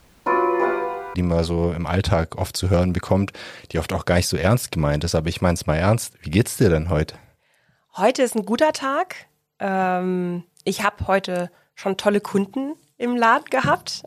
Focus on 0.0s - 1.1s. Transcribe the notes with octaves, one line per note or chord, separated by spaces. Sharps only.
F#3 F4 B4 D6
G4 B4 F5 F#5